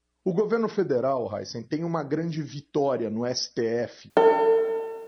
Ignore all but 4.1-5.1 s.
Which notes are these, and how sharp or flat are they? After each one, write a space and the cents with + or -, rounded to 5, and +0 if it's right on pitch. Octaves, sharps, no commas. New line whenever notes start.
A4 +40